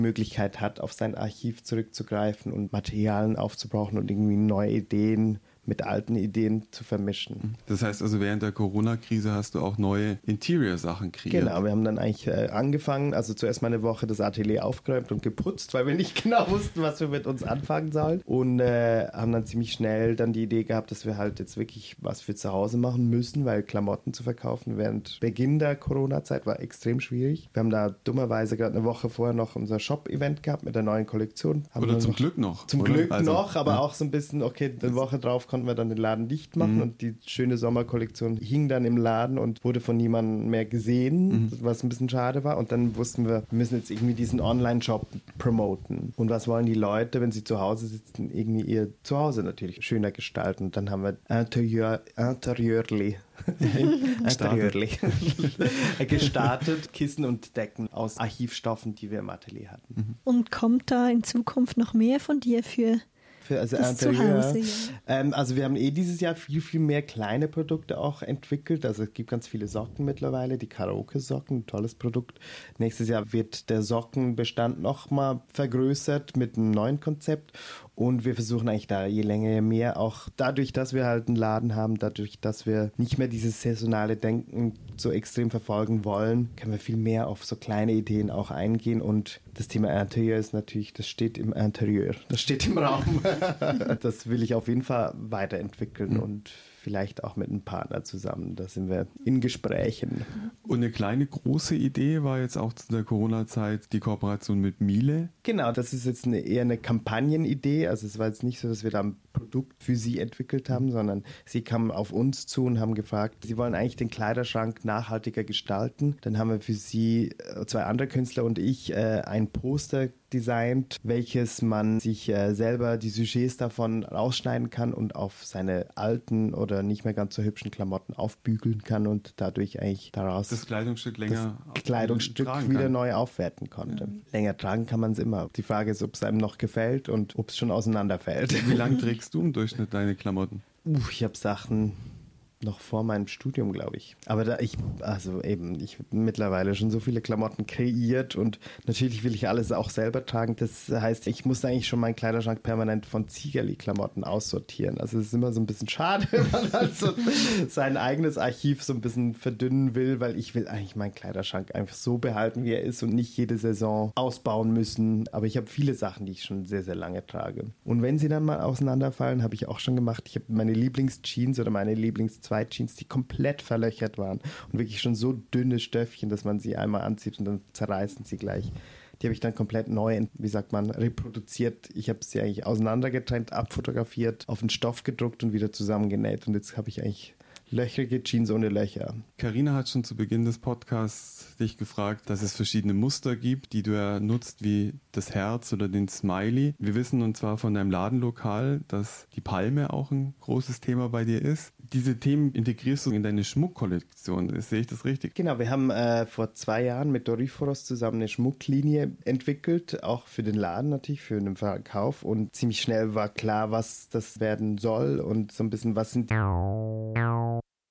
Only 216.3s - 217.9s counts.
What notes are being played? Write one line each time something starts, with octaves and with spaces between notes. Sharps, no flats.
A2
G2
F2
G2
A2
A#2